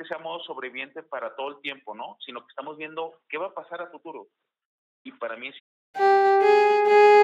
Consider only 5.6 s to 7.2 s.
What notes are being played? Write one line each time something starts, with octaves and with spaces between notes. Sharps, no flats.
G4
G#4
G#4